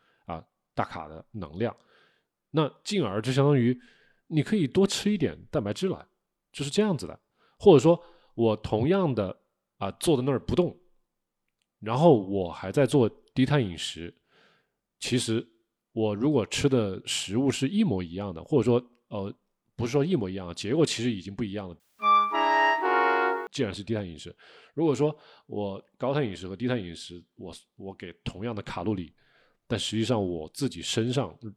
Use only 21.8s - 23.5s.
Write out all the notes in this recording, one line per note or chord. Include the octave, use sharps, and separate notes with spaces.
G#3 D6
D4 E4 G#4 A#5
C#4 F4 F#4 G#4 A#4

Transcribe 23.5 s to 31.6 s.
既然是低碳饮食，如果说我高碳饮食和低碳饮食，我我给同样的卡路里，但实际上我自己身上